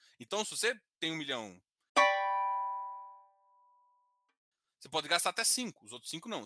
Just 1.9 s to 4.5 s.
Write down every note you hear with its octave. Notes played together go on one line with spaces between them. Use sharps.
D5 G5 B5 C#6